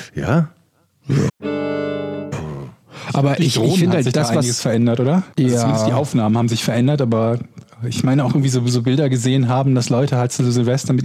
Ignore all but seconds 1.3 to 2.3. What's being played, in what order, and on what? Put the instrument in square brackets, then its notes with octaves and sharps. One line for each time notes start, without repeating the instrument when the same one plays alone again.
[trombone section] G2 D3 G#3 [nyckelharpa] D4 A4